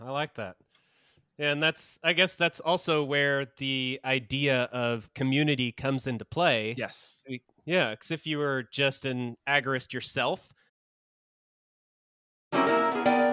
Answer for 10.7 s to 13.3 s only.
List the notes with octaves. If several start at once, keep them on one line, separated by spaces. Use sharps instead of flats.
F#3 G3 C4 C#4 E4 A#4
A#3 E4 A#4
B3 G#4
B3 A#4 D5 G5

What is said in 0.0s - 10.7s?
I like that. And that's, I guess, that's also where the idea of community comes into play. Yes. Yeah, because if you were just an agorist yourself